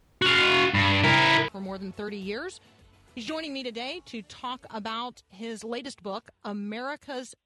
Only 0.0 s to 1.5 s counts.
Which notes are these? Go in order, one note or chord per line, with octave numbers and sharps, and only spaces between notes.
F#4 F5
G2
E4 A#4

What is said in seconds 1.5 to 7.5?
for more than 30 years. He's joining me today to talk about his latest book, America's